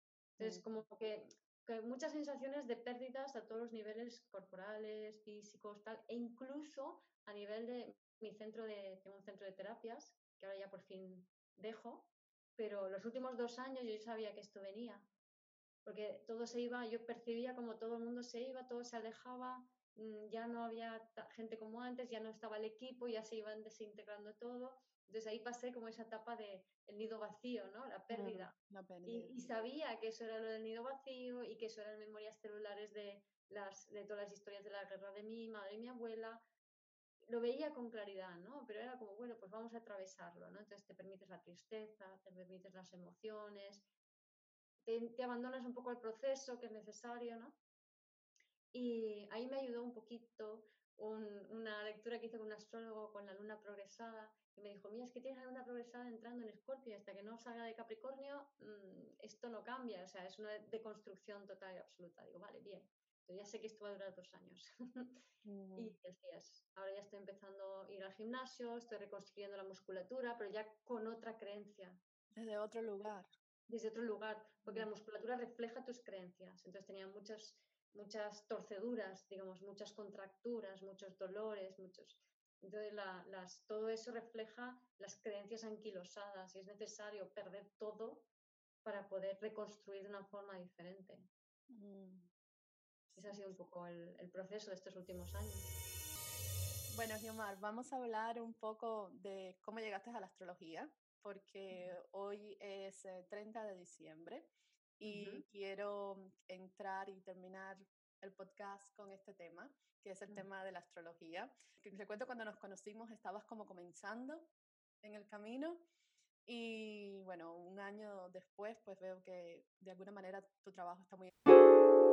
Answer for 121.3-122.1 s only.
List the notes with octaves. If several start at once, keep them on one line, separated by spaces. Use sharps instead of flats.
D4 E4 F#4 G#4 A4 C5